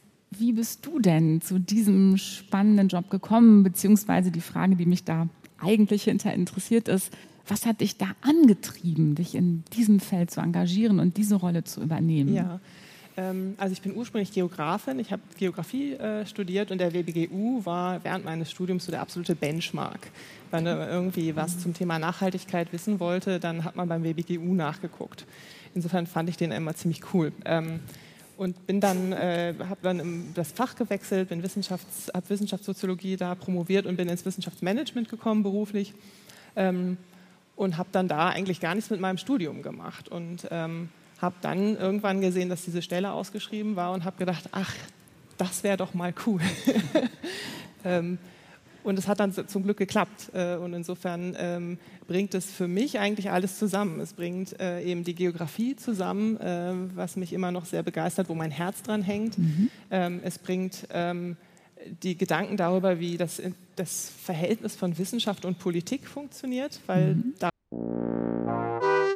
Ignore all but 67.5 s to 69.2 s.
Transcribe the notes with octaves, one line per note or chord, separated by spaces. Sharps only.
A#1
A#2
D#3 G4 B4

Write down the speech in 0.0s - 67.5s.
wie bist du denn zu diesem spannenden Job gekommen, beziehungsweise die Frage, die mich da eigentlich hinter interessiert ist, was hat dich da angetrieben, dich in diesem Feld zu engagieren und diese Rolle zu übernehmen? Ja, ähm, also ich bin ursprünglich Geografin, ich habe Geografie äh, studiert und der WBGU war während meines Studiums so der absolute Benchmark. Wenn man irgendwie was zum Thema Nachhaltigkeit wissen wollte, dann hat man beim WBGU nachgeguckt. Insofern fand ich den immer ziemlich cool. Ähm, und bin dann, äh, habe dann das Fach gewechselt, bin Wissenschafts, habe Wissenschaftssoziologie da promoviert und bin ins Wissenschaftsmanagement gekommen beruflich ähm, und habe dann da eigentlich gar nichts mit meinem Studium gemacht und ähm, habe dann irgendwann gesehen, dass diese Stelle ausgeschrieben war und habe gedacht, ach, das wäre doch mal cool. ähm, und es hat dann zum Glück geklappt. Äh, und insofern ähm, bringt es für mich eigentlich alles zusammen. Es bringt äh, eben die Geografie zusammen, äh, was mich immer noch sehr begeistert, wo mein Herz dran hängt. Mhm. Ähm, es bringt ähm, die Gedanken darüber, wie das, das Verhältnis von Wissenschaft und Politik funktioniert, weil mhm.